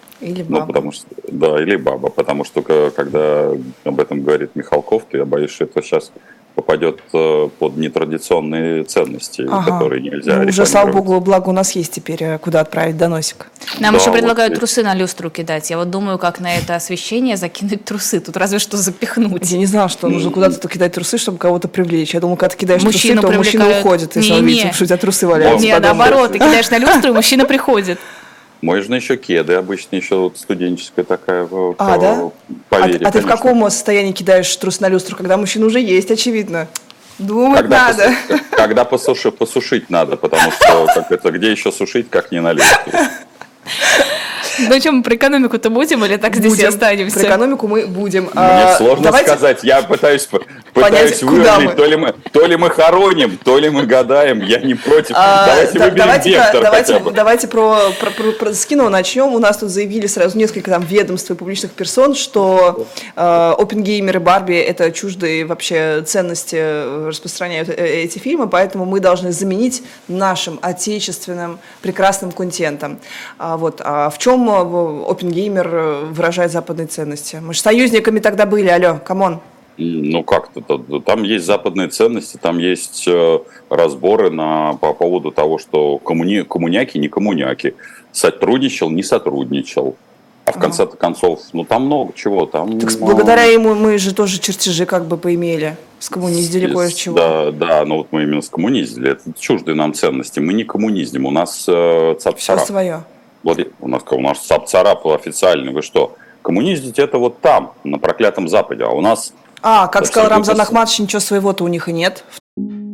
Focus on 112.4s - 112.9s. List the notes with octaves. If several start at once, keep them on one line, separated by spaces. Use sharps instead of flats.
G#3